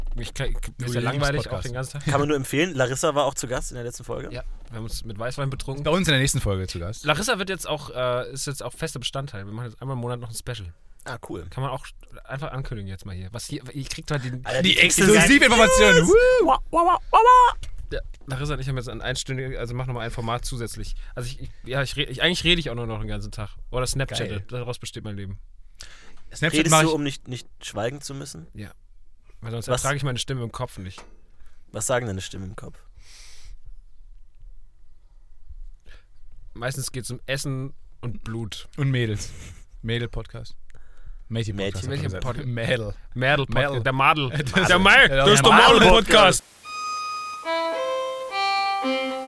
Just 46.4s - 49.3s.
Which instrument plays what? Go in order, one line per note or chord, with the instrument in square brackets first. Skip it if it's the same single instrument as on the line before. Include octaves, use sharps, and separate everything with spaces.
[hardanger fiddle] D#6
E4
C5
G4
C4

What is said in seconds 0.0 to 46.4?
mich ist ja langweilig auch den ganzen Tag. Kann man nur empfehlen. Larissa war auch zu Gast in der letzten Folge. Ja, wir haben uns mit Weißwein betrunken. Bei uns in der nächsten Folge zu Gast. Larissa wird jetzt auch, äh, ist jetzt auch fester Bestandteil. Wir machen jetzt einmal im Monat noch ein Special. Ah, cool. Kann man auch einfach ankündigen jetzt mal hier. Was hier, ihr kriegt halt den. Alter, Die kriegst du Exklusivinformationen. Woo! Ja, Larissa und ich haben jetzt ein einstündiges, also machen nochmal ein Format zusätzlich. Also ich, ich ja, ich, ich eigentlich rede ich auch nur noch den ganzen Tag. Oder Snapchat, Geil. daraus besteht mein Leben. Snapchat Redest mache du, ich. um nicht, nicht schweigen zu müssen? Weil sonst Was? ertrage ich meine Stimme im Kopf nicht. Was sagen deine Stimmen im Kopf? Meistens geht es um Essen und Blut. Und Mädels. Mädel-Podcast. Mädchen-Podcast. Mädchen. hat man gesagt. Mädel. Mädel, Mädel. der Madel. Das- Der Madel, Ja, das ist der Madel- Madel-Podcast.